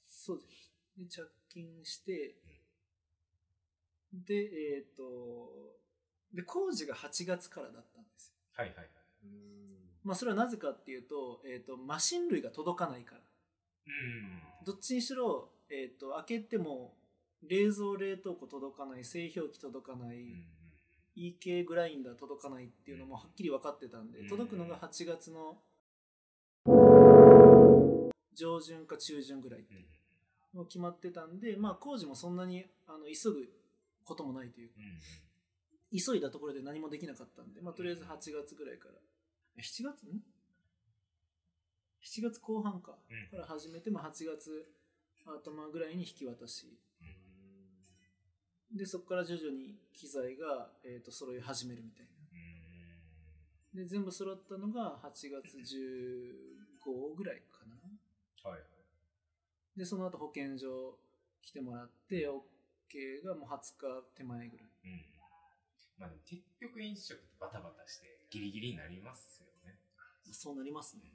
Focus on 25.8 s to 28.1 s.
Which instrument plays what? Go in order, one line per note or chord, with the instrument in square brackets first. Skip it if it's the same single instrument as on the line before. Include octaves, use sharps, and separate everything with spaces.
[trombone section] C#2 F#2 A2 C#3 A#3 B3